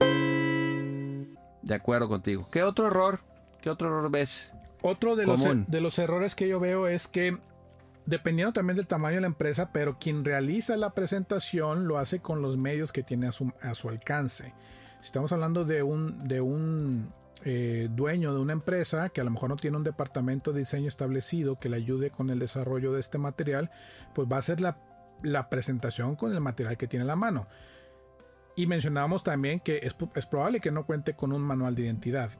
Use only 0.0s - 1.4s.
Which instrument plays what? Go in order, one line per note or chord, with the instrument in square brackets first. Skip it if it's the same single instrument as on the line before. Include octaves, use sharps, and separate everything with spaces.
[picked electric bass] C#3 [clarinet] E4 [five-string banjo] C5